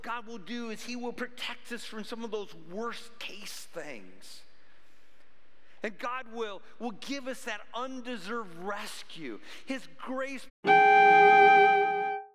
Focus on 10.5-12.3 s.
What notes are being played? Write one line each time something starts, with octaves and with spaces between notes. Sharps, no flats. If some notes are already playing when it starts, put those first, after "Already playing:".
G#4 G5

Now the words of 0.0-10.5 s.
God will do is He will protect us from some of those worst case things. And God will, will give us that undeserved rescue. His grace,